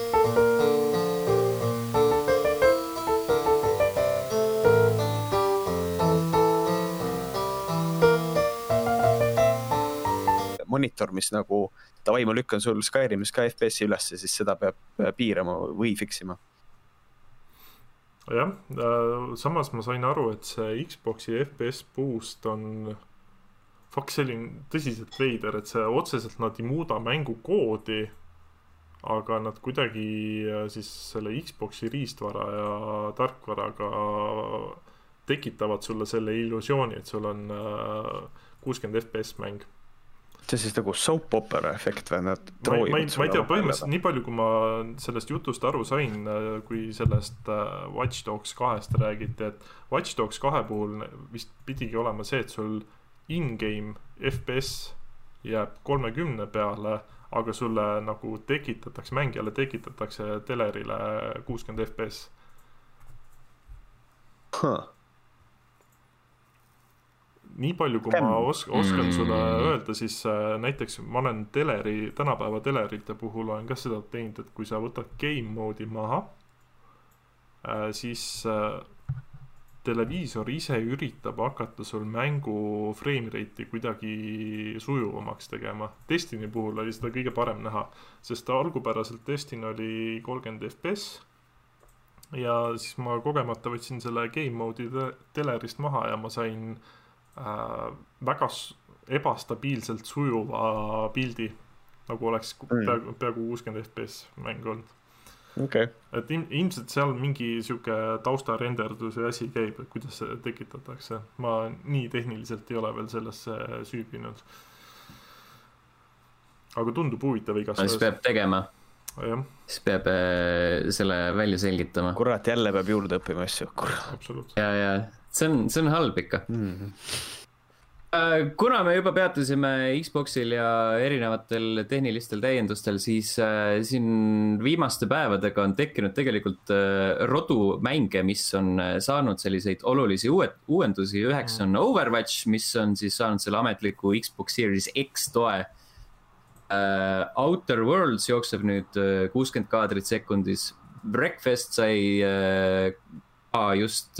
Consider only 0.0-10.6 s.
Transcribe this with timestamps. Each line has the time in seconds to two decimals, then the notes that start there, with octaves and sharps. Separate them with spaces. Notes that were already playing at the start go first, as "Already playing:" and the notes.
Already playing: A#3
0.13 A4
0.24 A#2
0.36 A#4
0.59 D3
0.93 F3
1.27 A#2 G4
1.61 A#2
1.94 D3 A4
2.11 A4
2.28 A#3 C5
2.45 D5
2.62 E4 C5
2.96 E4
3.07 A4
3.29 D3 A#4
3.46 A4
3.63 G2 A4
3.80 D5
3.96 C3 D5
4.30 A3
4.64 A1 A#4
4.99 D4
5.32 G3 G4
5.66 F2
5.99 E3 A4
6.33 E3 A4
6.66 F3
7.00 C2
7.34 G3
7.68 E3
8.02 A#3 A#4
8.35 A#3 D5
8.70 A#2 E5
8.86 F5
8.99 F5
9.03 A#2 E5
9.21 D5
9.37 C4 E5
9.71 D3 A5
10.05 G2 A#5
10.27 A5
10.38 A#3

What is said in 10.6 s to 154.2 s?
monitor, mis nagu davai, ma lükkan sul Skyrimis ka FPS-i ülesse, siis seda peab äh, piirama või fix ima. jah, äh, samas ma sain aru, et see Xbox'i FPS boost on. Fuck, see oli tõsiselt veider, et see otseselt nad ei muuda mängukoodi. aga nad kuidagi äh, siis selle Xbox'i riistvara ja tarkvaraga tekitavad sulle selle illusiooni, et sul on kuuskümmend FPS mäng see on siis nagu soap opera efekt või nad trooivad ma, ma, ma ei tea, põhimõtteliselt nii palju, kui ma sellest jutust aru sain, kui sellest äh, Watch Dogs kahest räägiti, et Watch Dogs kahe puhul vist pidigi olema see, et sul in-game FPS jääb kolmekümne peale, aga sulle nagu tekitatakse, mängijale tekitatakse telerile kuuskümmend FPS huh nii palju, kui Käm. ma os-, oskan mm. sulle öelda, siis äh, näiteks ma olen teleri, tänapäeva telerite puhul olen ka seda teinud, et kui sa võtad game mode'i maha äh,, siis äh, televiisor ise üritab hakata sul mängu frame rate'i kuidagi sujuvamaks tegema. Destiny puhul oli seda kõige parem näha, sest algupäraselt Destiny oli kolmkümmend FPS ja siis ma kogemata võtsin selle game mode'i telerist maha ja ma sain äh, äh, väga ebastabiilselt sujuva pildi. nagu oleks mm. peaaegu, peaaegu kuuskümmend FPS mäng olnud okay.. et ilm, ilmselt seal mingi sihuke taustarenderduse asi käib, et kuidas see tekitatakse. ma nii tehniliselt ei ole veel sellesse süübinud. aga tundub huvitav igastahes. siis peab tegema. siis peab äh, selle välja selgitama. kurat, jälle peab juurde õppima asju, kurat. ja, ja see on, see on halb ikka mm. -hmm kuna me juba peatusime Xboxil ja erinevatel tehnilistel täiendustel, siis äh, siin viimaste päevadega on tekkinud tegelikult äh, rodumänge, mis on saanud selliseid olulisi uued, uuendusi. üheks on Overwatch, mis on siis saanud selle ametliku Xbox Series X toe äh,. Outer Worlds jookseb nüüd kuuskümmend kaadrit sekundis. Breakfast sai äh, just